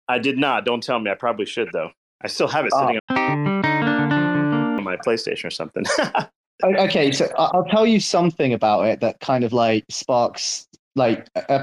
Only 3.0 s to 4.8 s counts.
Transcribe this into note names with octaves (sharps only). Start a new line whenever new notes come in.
C4
D#4 G4
D3
G3
D3 D#4
A#3
D4
D3
D4
F3
D3
A#3